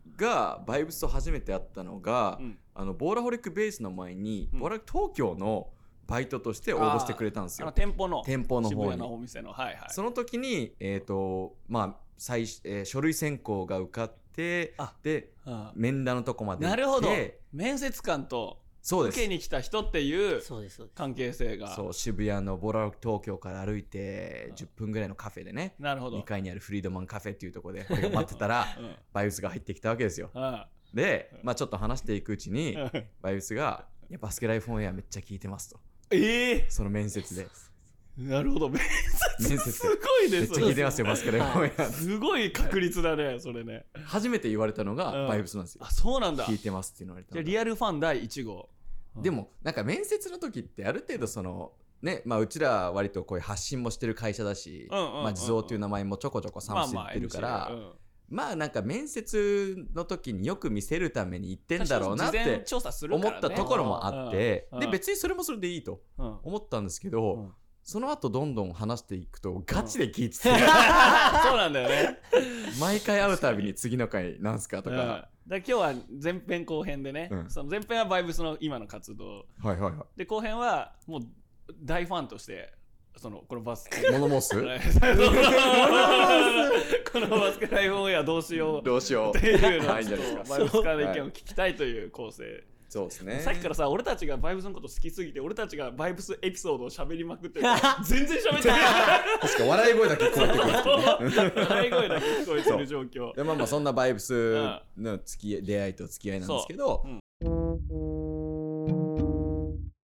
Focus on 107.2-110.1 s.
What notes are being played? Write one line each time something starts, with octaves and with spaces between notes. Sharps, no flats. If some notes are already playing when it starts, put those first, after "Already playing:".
A1 D2 E3
D#3
D3 F3
A#1 E2 D4